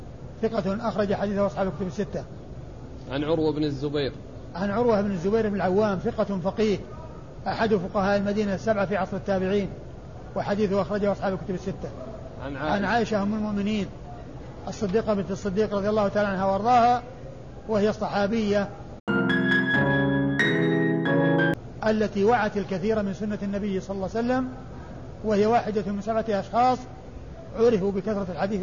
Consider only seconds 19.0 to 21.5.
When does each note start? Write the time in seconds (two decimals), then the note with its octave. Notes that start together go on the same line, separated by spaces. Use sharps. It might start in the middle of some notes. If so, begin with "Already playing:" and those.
19.08 C2 C3 F3 F6
19.29 G#6
19.51 G#6
19.74 C#2 C#3 G3 C#4 G#6
20.39 C3 E3 G#3 A#6
21.05 C#3 E3 A#3 C#4 F4 G#6
21.38 G6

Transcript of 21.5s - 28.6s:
التي وعت الكثير من سنة النبي صلى الله عليه وسلم وهي واحدة من سبعة أشخاص عرفوا بكثرة الحديث